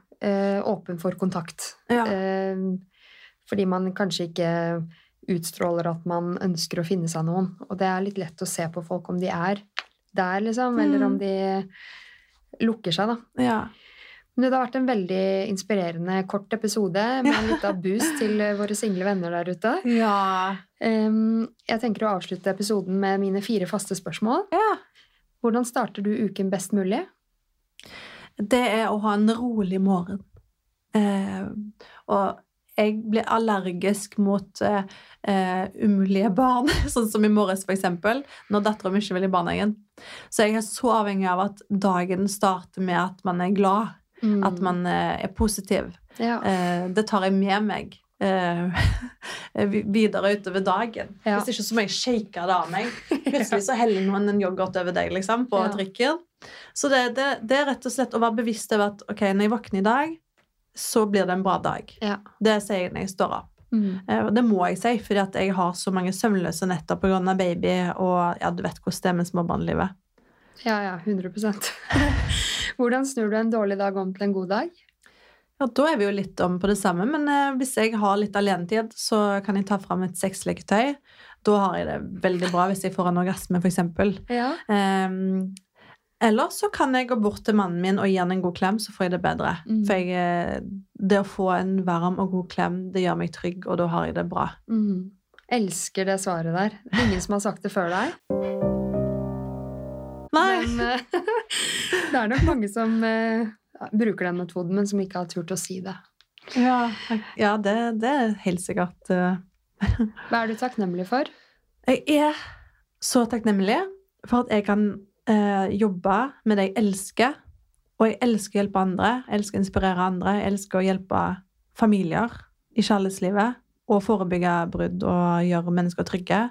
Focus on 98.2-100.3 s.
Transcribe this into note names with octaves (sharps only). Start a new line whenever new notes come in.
G3 C5
C2 D5
C3 D#5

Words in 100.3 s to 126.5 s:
Nei. Men uh, det er nok mange som eh, bruker den metoden, men som ikke har turt å si det. Ja, ja det, det er helt sikkert eh, Hva er du takknemlig for? Jeg er så takknemlig for at jeg kan eh, jobbe med det jeg elsker. Og jeg elsker å hjelpe andre, jeg elsker å inspirere andre, jeg elsker å hjelpe familier i kjærlighetslivet. Og forebygge brudd og gjøre mennesker trygge.